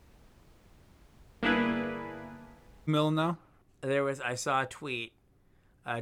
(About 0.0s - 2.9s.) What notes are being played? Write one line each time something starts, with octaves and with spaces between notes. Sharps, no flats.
G1 A#3 D4 E4 G#4 B4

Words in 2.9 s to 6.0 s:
mil now? There was I saw a tweet uh,